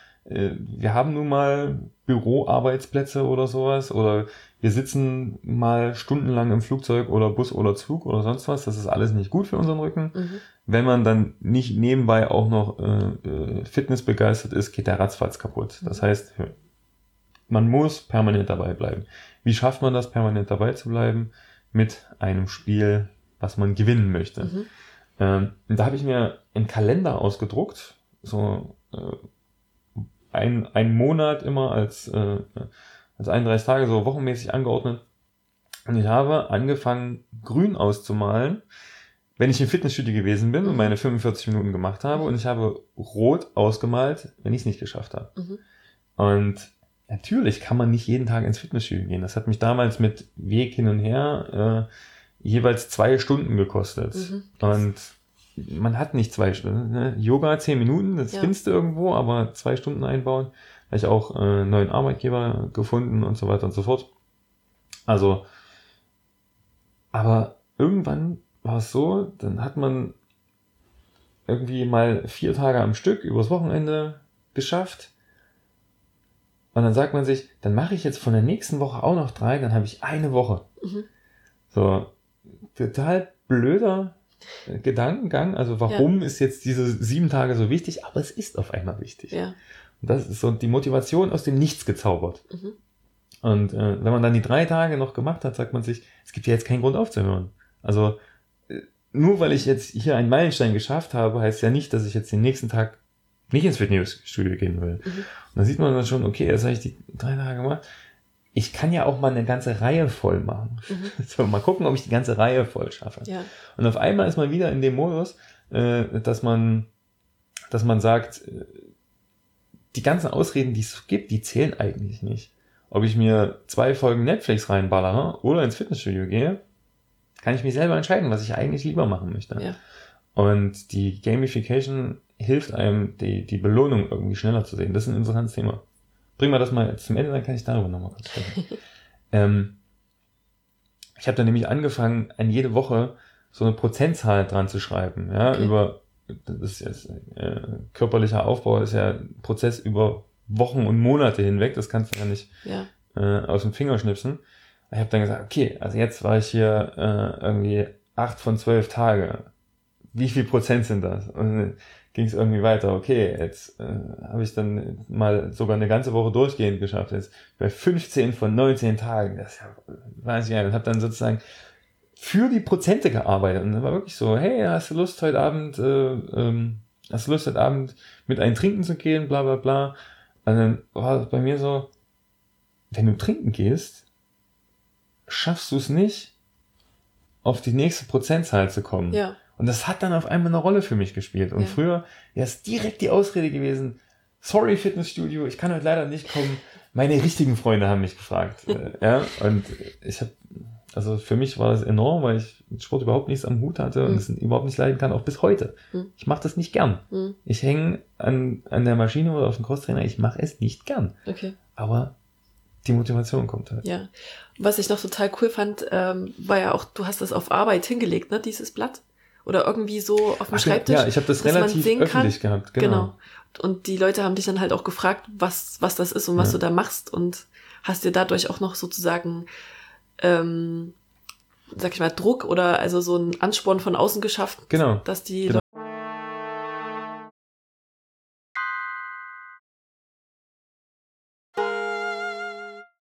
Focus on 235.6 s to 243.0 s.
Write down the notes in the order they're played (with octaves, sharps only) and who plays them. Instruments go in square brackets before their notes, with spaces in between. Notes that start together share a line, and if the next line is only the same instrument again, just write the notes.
[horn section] D#3 A3
[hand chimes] C6 D#6 F#6 G6 B6 C7
[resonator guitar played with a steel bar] G#3 G#4 A#4 [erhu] F5